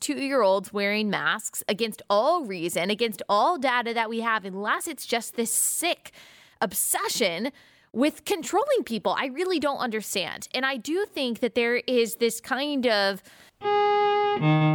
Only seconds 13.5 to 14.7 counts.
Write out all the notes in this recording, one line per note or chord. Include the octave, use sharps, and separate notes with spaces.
G#4
D#3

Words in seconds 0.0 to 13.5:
two year olds wearing masks against all reason, against all data that we have, unless it's just this sick obsession with controlling people. I really don't understand. And I do think that there is this kind of